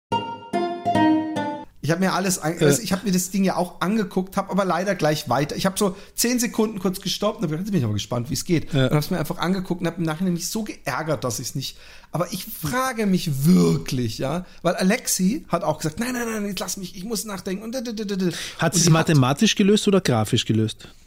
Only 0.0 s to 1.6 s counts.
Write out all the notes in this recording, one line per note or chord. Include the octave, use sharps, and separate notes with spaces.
A#4 A#5
F4 F5
F5
D#4 D#5
D4 D5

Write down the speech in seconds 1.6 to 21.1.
ich habe mir alles, also ich habe mir das Ding ja auch angeguckt, habe aber leider gleich weiter. Ich habe so zehn Sekunden kurz gestoppt und jetzt bin ich aber gespannt, wie es geht. Und habe es mir einfach angeguckt und habe im Nachhinein mich so geärgert, dass ich es nicht. Aber ich frage mich wirklich, ja, weil Alexi hat auch gesagt, nein, nein, nein, jetzt lass mich, ich muss nachdenken. Und, Hat sie es mathematisch gelöst oder grafisch gelöst?